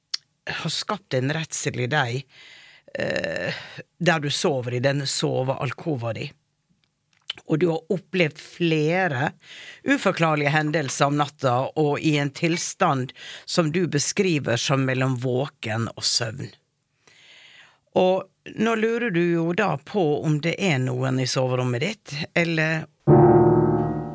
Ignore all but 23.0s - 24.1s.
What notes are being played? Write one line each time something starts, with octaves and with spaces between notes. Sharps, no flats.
D2 A#2 D#3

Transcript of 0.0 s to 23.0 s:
har skapt en redsel i deg, eh, der du sover i denne sovealkova di. Og du har opplevd flere uforklarlige hendelser om natta, og i en tilstand som du beskriver som mellom våken og søvn. Og nå lurer du jo da på om det er noen i soverommet ditt, eller